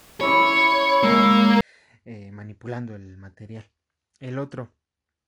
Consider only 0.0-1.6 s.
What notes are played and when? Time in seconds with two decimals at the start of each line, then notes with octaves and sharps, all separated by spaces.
0.21 C#4 E4 C#5 B5 D6
1.03 G#3 A#3 E6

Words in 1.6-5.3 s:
eh, manipulando el material. El otro,